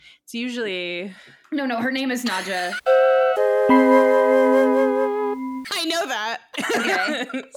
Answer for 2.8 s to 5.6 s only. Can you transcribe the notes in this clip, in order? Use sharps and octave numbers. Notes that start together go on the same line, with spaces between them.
C5 E5 F#5
G#4 C5 D#5
C4 B5 C7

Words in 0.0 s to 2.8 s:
It's usually No, no, her name is Naja.